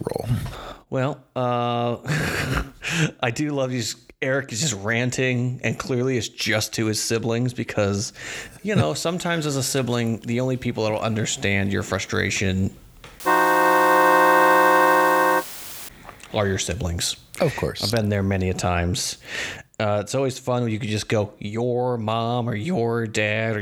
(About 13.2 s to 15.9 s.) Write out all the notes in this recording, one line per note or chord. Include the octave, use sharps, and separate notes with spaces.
F3 D#4 F#4 C5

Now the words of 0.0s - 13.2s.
role. Well, uh, I do love these. Eric is just ranting, and clearly it's just to his siblings because, you know, sometimes as a sibling, the only people that will understand your frustration